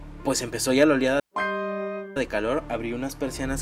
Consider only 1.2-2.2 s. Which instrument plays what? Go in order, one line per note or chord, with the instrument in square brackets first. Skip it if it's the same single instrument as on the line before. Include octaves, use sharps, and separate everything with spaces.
[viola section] G3 [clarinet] D#5 [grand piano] C6 G6 C7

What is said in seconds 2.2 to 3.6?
de calor, abrí unas persianas